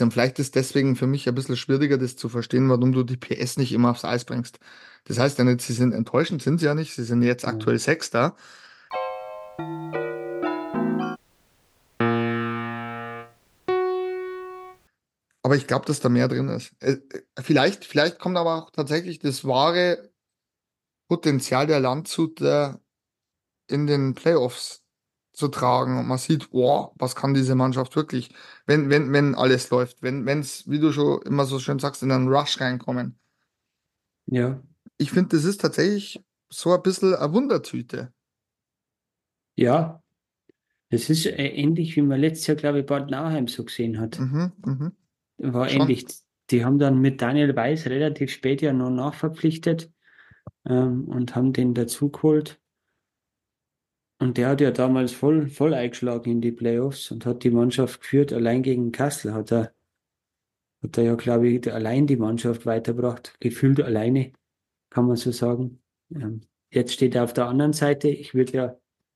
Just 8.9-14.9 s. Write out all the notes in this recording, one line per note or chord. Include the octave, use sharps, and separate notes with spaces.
C5 D#5 F#5 A5 C6
D#3 E4 A5
F4 A#4 C#5 D5
D#4 F4 E5 G#5 B5
E3 A3 B3 D#4 F#4
F#5 C#6 D6 F6
A#2
F#4